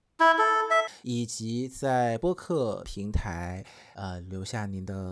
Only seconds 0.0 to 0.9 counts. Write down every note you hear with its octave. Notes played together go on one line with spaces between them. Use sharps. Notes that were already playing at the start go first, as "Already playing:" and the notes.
E4
A4
E5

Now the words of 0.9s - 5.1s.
以及在播客平台呃留下您的